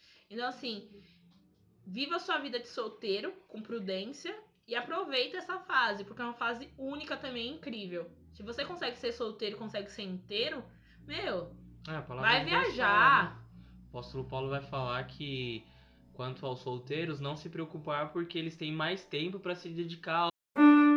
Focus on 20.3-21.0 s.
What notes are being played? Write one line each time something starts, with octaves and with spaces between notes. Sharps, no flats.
D4